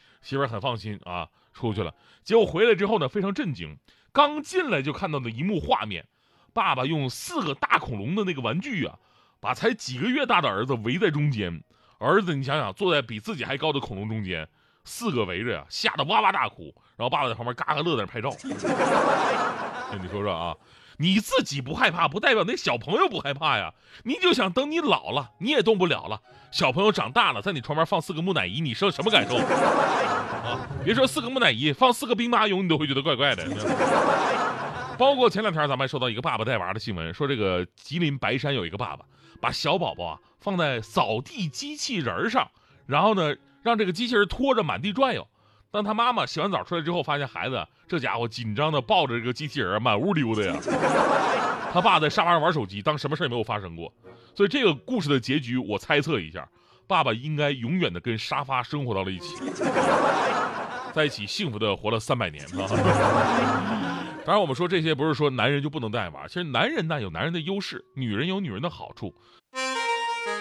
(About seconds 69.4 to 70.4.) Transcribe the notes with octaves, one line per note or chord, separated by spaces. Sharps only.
C4
A#4
A#5
A#4
G#3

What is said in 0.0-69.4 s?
媳妇很放心啊，出去了。结果回来之后呢，非常震惊，刚进来就看到的一幕画面，爸爸用四个大恐龙的那个玩具啊，把才几个月大的儿子围在中间。儿子，你想想，坐在比自己还高的恐龙中间，四个围着呀，吓得哇哇大哭。然后爸爸在旁边嘎嘎乐，在那拍照。你说说啊，你自己不害怕，不代表那小朋友不害怕呀。你就想等你老了，你也动不了了。小朋友长大了，在你床边放四个木乃伊，你是什么感受啊？别说四个木乃伊，放四个兵马俑，你都会觉得怪怪的。包括前两天咱们还收到一个爸爸带娃的新闻，说这个吉林白山有一个爸爸把小宝宝啊放在扫地机器人上，然后呢让这个机器人拖着满地转悠。当他妈妈洗完澡出来之后，发现孩子这家伙紧张的抱着这个机器人满屋溜达呀。他爸在沙发上玩手机，当什么事也没有发生过。所以这个故事的结局，我猜测一下，爸爸应该永远的跟沙发生活到了一起，在一起幸福的活了三百年啊。当然，我们说这些不是说男人就不能带娃，其实男人呢有男人的优势，女人有女人的好处。